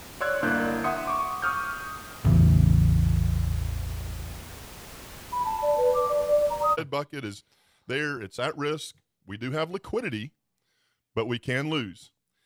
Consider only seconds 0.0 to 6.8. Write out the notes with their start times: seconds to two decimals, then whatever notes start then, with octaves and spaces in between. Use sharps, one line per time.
0.21 C#5 D5 C6 E6 F#6 G#6
0.43 G1 A#3 D4 E4 F#6 G6
0.84 E5 F#5 C6 D#6 C#7
1.07 C#6 D6
1.42 C#6 D#6 F6 G6
2.25 A1 E2 C#3 E3
5.32 B5
5.46 A5
5.62 D5
5.78 B4
5.94 D6
6.09 D5
6.27 D5
6.50 A#5
6.63 D#6